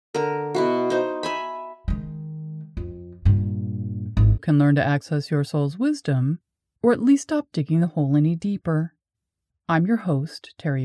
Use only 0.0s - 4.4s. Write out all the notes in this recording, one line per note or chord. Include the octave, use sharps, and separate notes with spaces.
D3 A#4
B2 E4 F#4
D#4 C5
E5 G#5 B5
D#3 G#3
F2
G2 A#2
G#1 E3